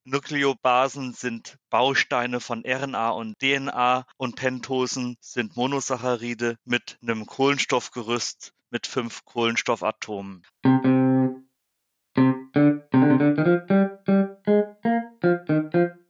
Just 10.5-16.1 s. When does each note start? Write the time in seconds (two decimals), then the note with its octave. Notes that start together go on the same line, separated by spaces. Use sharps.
10.65 C3
10.84 C3
12.18 C3
12.56 D3
12.94 C3
13.02 D3
13.10 C3
13.20 D3
13.38 D#3
13.46 F3
13.70 G3
14.08 G3
14.47 G#3
14.85 A#3
15.24 F3
15.49 D#3
15.74 F3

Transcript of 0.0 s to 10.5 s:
Nukleobasen sind Bausteine von RNA und DNA und Pentosen sind Monosaccharide mit einem Kohlenstoffgerüst mit fünf Kohlenstoffatomen.